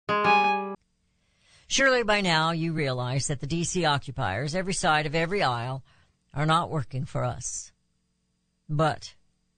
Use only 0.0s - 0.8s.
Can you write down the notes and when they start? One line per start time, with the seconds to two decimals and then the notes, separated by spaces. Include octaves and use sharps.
0.09 G#3
0.24 G3 G#5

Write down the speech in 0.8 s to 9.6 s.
Surely by now you realize that the DC occupiers, every side of every aisle, are not working for us. But